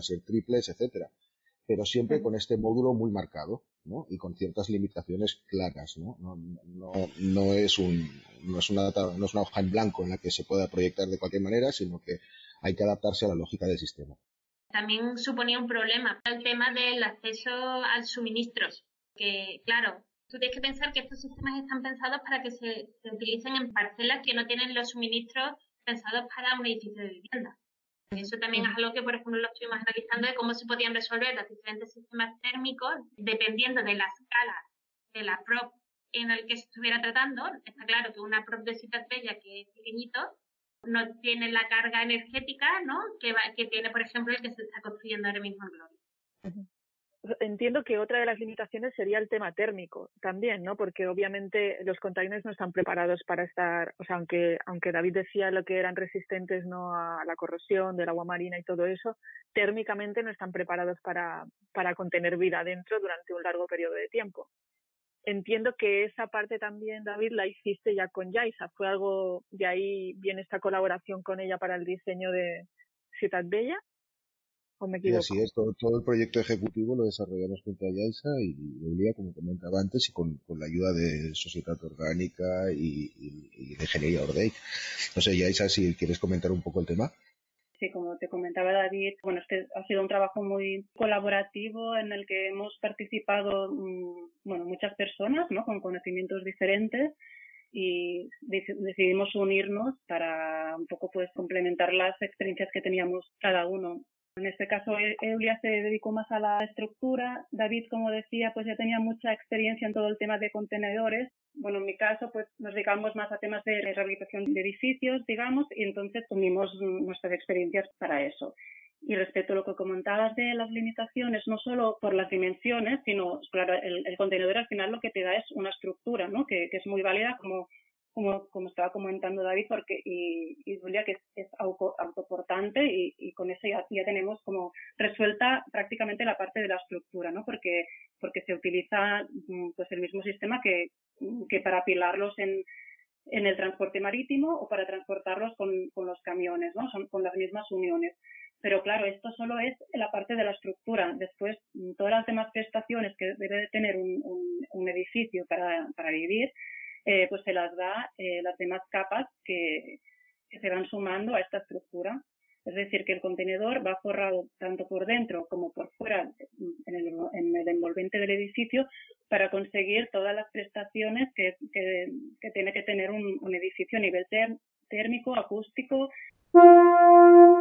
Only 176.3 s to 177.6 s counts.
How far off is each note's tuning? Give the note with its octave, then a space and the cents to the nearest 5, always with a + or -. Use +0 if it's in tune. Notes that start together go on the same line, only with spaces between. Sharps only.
F4 -10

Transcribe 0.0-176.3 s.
ser triples, etcétera, pero siempre con este módulo muy marcado, ¿no? Y con ciertas limitaciones claras, ¿no? No, no, no es un, no es una, no es una hoja en blanco en la que se pueda proyectar de cualquier manera, sino que hay que adaptarse a la lógica del sistema. También suponía un problema el tema del acceso al suministros, que claro, tú tienes que pensar que estos sistemas están pensados para que se, utilicen en parcelas que no tienen los suministros pensados para un edificio de vivienda. Eso también es algo que, por ejemplo, lo estuvimos analizando de cómo se podían resolver los diferentes sistemas térmicos dependiendo de la escala de la prop en el que se estuviera tratando. Está claro que una prop de citas bella que es pequeñito no tiene la carga energética ¿no? que, que tiene, por ejemplo, el que se está construyendo ahora mismo en Gloria entiendo que otra de las limitaciones sería el tema térmico también, ¿no? Porque obviamente los containers no están preparados para estar, o sea, aunque, aunque David decía lo que eran resistentes, ¿no? A la corrosión del agua marina y todo eso, térmicamente no están preparados para, para contener vida dentro durante un largo periodo de tiempo. Entiendo que esa parte también, David, la hiciste ya con Yaisa. Fue algo, de ahí viene esta colaboración con ella para el diseño de Ciudad Bella. ¿O me equivoco? Y así es, todo, el proyecto ejecutivo lo desarrollamos junto a Yaisa y Eulia, como comentaba antes, y con, la ayuda de Sociedad Orgánica y, de Ingeniería Ordei. No sé, Yaisa, si quieres comentar un poco el tema. Sí, como te comentaba David, bueno, este ha sido un trabajo muy colaborativo en el que hemos participado, mm, bueno, muchas personas, ¿no? Con conocimientos diferentes y decidimos unirnos para un poco pues complementar las experiencias que teníamos cada uno. En este caso, e-, Eulia se dedicó más a la estructura. David, como decía, pues ya tenía mucha experiencia en todo el tema de contenedores. Bueno, en mi caso, pues nos dedicamos más a temas de rehabilitación de edificios, digamos, y entonces unimos nuestras experiencias para eso. Y respecto a lo que comentabas de las limitaciones, no solo por las dimensiones, sino, claro, el, contenedor al final lo que te da es una estructura, ¿no? Que es muy válida como como, como estaba comentando David, porque, y, y Julia, que es, autoportante y, y, con eso ya, ya tenemos como resuelta prácticamente la parte de la estructura, ¿no? Porque, porque se utiliza mm, pues el mismo sistema que, que para apilarlos en, en el transporte marítimo o para transportarlos con, con los camiones, ¿no? Son con las mismas uniones. Pero claro, esto solo es la parte de la estructura. Después, todas las demás prestaciones que debe de tener un, un, un edificio para, para vivir, eh, pues se las da eh, las demás capas que, se van sumando a esta estructura. Es decir, que el contenedor va forrado tanto por dentro como por fuera en el, en el envolvente del edificio para conseguir todas las prestaciones que, que, tiene que tener un, edificio a nivel térmico, acústico,